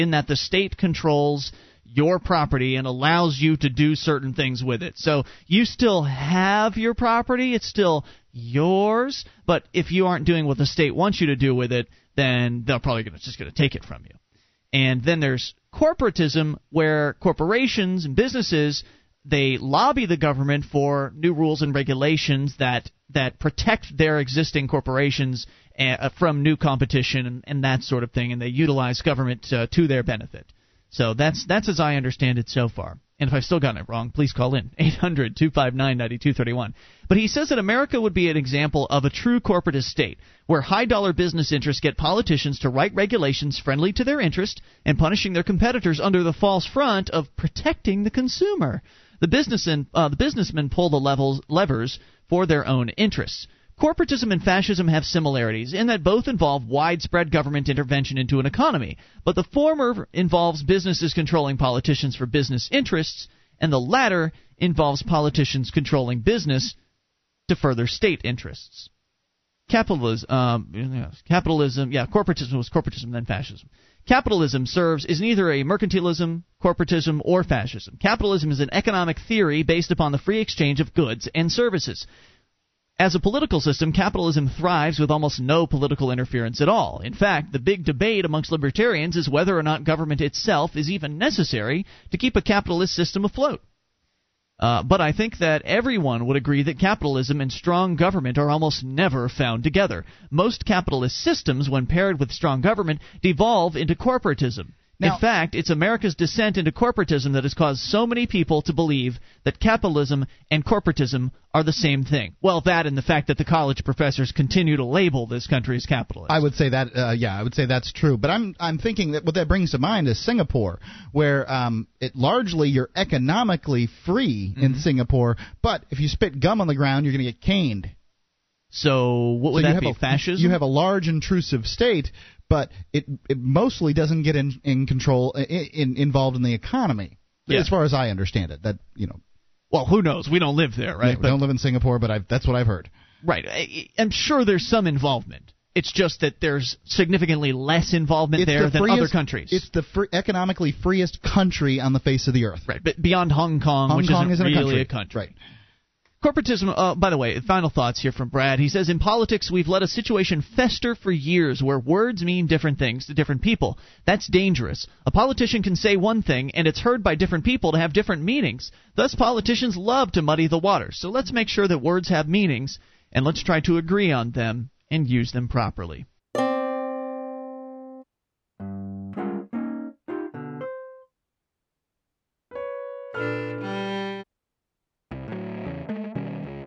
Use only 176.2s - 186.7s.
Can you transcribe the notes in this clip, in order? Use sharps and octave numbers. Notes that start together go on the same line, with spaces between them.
C4 D5
G2
G3 G#3 C#4 F4 A#4 F#5
A#3 C#4 D#4
D#4 F4 G4
B2 D3
C5
B4 C#5
A#2 D4 A4 B4 F6
G3
C2
A2 F#3
E2 C#3
G#3 A3
B2 D#3 G3 C#4
C#2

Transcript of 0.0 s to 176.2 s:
in that the state controls your property and allows you to do certain things with it. So you still have your property, it's still yours, but if you aren't doing what the state wants you to do with it, then they're probably gonna, just going to take it from you. And then there's corporatism, where corporations and businesses they lobby the government for new rules and regulations that that protect their existing corporations uh, from new competition and, and, that sort of thing, and they utilize government uh, to their benefit. So that's that's as I understand it so far. And if I've still gotten it wrong, please call in 800 259 9231. But he says that America would be an example of a true corporatist state, where high dollar business interests get politicians to write regulations friendly to their interest and punishing their competitors under the false front of protecting the consumer. The, business uh, the businessmen pull the levels, levers for their own interests. Corporatism and fascism have similarities in that both involve widespread government intervention into an economy, but the former involves businesses controlling politicians for business interests, and the latter involves politicians controlling business to further state interests. Capitalism, um, capitalism, yeah, corporatism was corporatism, then fascism. Capitalism serves is neither a mercantilism, corporatism, or fascism. Capitalism is an economic theory based upon the free exchange of goods and services. As a political system, capitalism thrives with almost no political interference at all. In fact, the big debate amongst libertarians is whether or not government itself is even necessary to keep a capitalist system afloat. Uh, but I think that everyone would agree that capitalism and strong government are almost never found together. Most capitalist systems, when paired with strong government, devolve into corporatism. Now, in fact, it's America's descent into corporatism that has caused so many people to believe that capitalism and corporatism are the same thing. Well, that and the fact that the college professors continue to label this country as capitalist. I would say that, uh, yeah, I would say that's true. But I'm I'm thinking that what that brings to mind is Singapore, where um, it largely you're economically free in Mm-hmm. Singapore, but if you spit gum on the ground, you're going to get caned. so what would so you that have be? a, fascism? You have a large intrusive state, but it it mostly doesn't get in in control in, in involved in the economy. Yeah. As far as I understand it, that you know, well, who knows? We don't live there, right? I don't live in Singapore, but I've, that's what I've heard. Right. I, I'm sure there's some involvement. It's just that there's significantly less involvement there the than freest, other countries. It's the free, economically freest country on the face of the earth. right, but beyond Hong Kong, Hong which Kong isn't isn't really a country. Right. Corporatism, uh, by the way, final thoughts here from Brad. He says, In politics, we've let a situation fester for years where words mean different things to different people. That's dangerous. A politician can say one thing, and it's heard by different people to have different meanings. Thus, politicians love to muddy the waters. So let's make sure that words have meanings, and let's try to agree on them and use them properly.